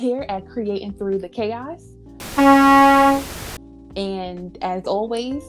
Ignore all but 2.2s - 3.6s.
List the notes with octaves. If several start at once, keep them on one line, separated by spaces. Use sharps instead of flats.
C#4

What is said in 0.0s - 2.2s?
here at Creating Through the Chaos.